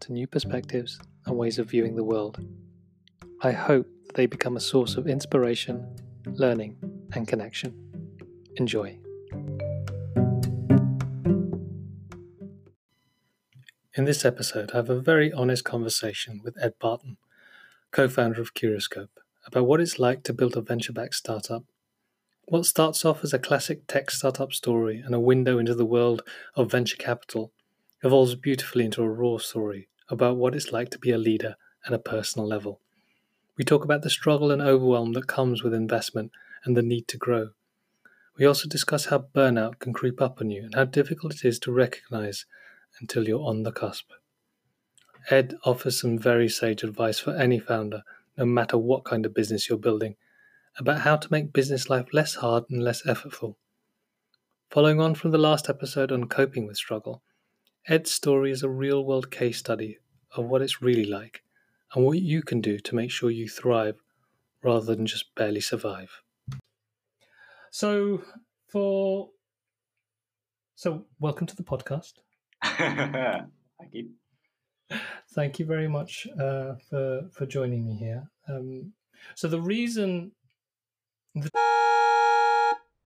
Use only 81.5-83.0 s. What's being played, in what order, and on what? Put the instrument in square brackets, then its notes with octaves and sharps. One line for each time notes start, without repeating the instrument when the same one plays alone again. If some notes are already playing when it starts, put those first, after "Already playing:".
[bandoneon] A#4 G#5